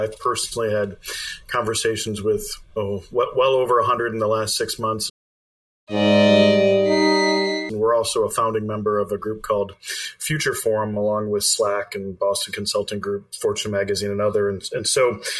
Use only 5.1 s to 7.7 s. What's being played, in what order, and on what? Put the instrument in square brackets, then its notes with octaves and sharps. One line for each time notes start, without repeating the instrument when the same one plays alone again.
[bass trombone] G#2 [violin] D5 D#5
[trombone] G3
[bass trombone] D#4 [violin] B6 C7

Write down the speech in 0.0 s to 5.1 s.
I've personally had conversations with oh well over 100 in the last six months.